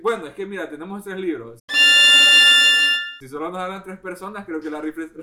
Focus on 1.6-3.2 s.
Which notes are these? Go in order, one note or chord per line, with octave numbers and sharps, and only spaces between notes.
F6 A6